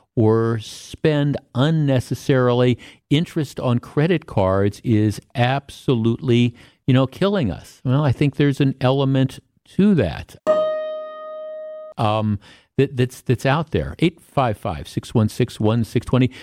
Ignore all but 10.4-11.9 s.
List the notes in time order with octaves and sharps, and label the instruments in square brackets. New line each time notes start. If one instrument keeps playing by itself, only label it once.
[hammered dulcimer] D#5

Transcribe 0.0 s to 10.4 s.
or spend unnecessarily. Interest on credit cards is absolutely you know, killing us. Well, I think there's an element to that.